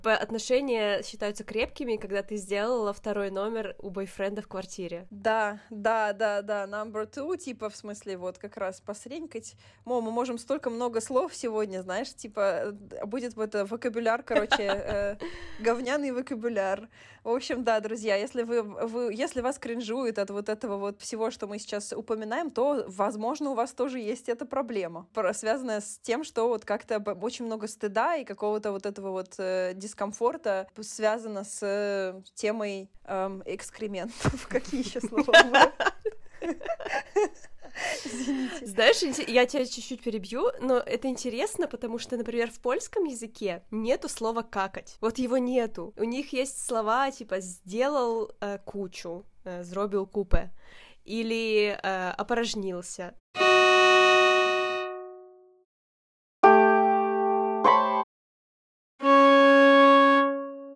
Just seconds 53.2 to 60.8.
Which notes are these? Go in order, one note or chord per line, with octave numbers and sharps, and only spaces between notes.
F#4 D#5
A3 G4
C5 C#5 A5 B5
C#4 C#5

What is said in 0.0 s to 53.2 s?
Отношения считаются крепкими, когда ты сделала второй номер у бойфренда в квартире. Да, да, да, да. Number two, типа, в смысле, вот как раз посренькать. Мо, мы можем столько много слов сегодня, знаешь, типа, будет вот это вокабуляр, короче, э, говняный вокабуляр. В общем, да, друзья, если, вы, вы, если вас кринжует от вот этого вот всего, что мы сейчас упоминаем, то, возможно, у вас тоже есть эта проблема, связанная с тем, что вот как-то очень много стыда и какого-то вот этого вот э, дискомфорта связано с э, темой э, экскрементов. Какие еще слова? Извините. Знаешь, я тебя чуть-чуть перебью, но это интересно, потому что, например, в польском языке нету слова какать. Вот его нету. У них есть слова типа сделал э, кучу, э, зробил купе или э, опорожнился.